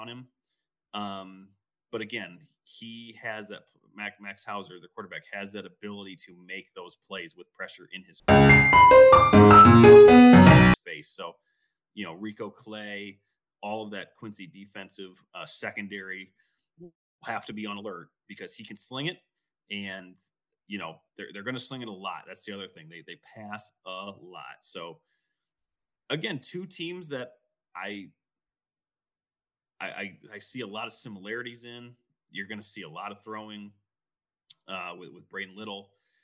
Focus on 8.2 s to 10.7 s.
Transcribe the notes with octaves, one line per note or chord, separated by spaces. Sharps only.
C#2
C7
B5
C5
D6
G#2
E6
A#2
G#4
B3
F#2
B1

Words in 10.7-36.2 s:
face. So, you know, Rico Clay, all of that Quincy defensive uh, secondary will have to be on alert because he can sling it and you know they're, they're going to sling it a lot. That's the other thing. They they pass a lot. So again two teams that i i, I see a lot of similarities in. You're going to see a lot of throwing uh, with with Braden Little